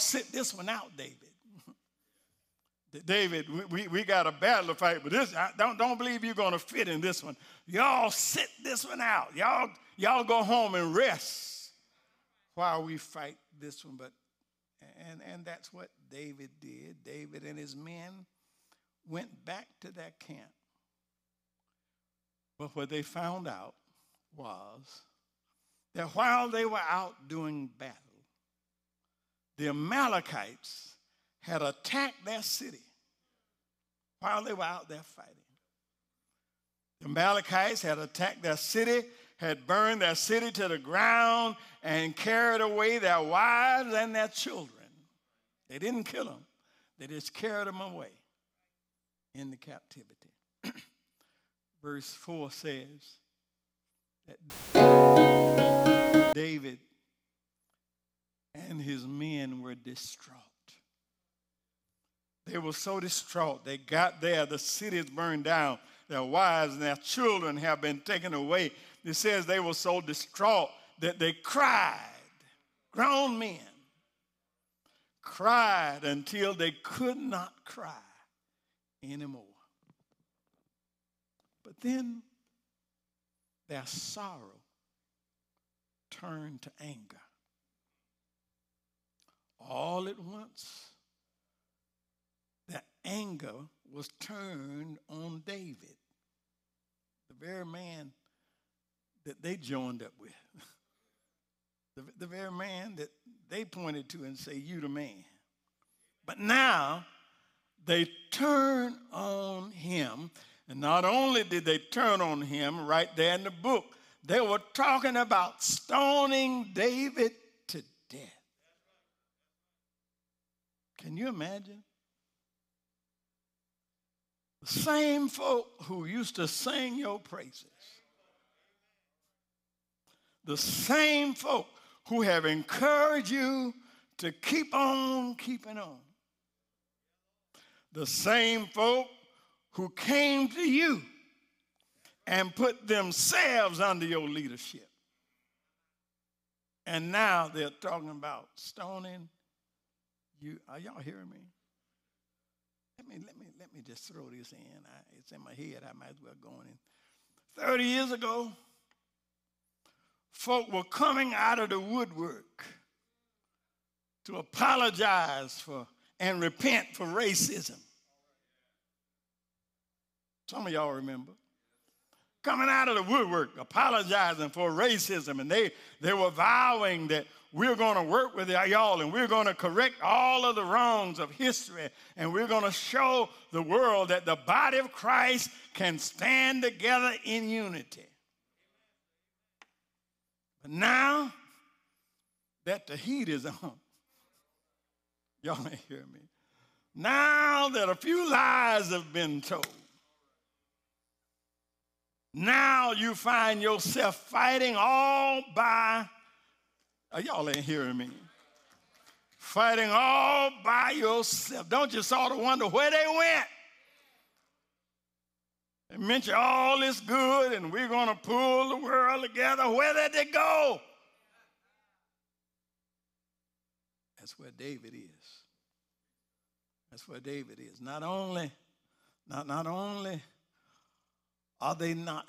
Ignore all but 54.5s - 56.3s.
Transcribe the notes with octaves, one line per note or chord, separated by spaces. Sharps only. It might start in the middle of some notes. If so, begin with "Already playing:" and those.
C#3 G#3 B3 F#4
D#4
C#4
D#4
D#4